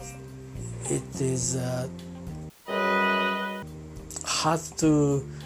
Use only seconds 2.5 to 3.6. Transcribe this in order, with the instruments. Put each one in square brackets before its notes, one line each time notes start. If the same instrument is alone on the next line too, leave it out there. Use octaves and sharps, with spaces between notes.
[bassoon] F#2 [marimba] G3 G#4 E6 [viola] B4 [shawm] D#5